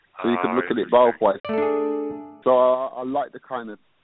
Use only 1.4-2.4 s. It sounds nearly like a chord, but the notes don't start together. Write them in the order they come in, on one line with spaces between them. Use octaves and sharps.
D5 A3 A4 D4 G#4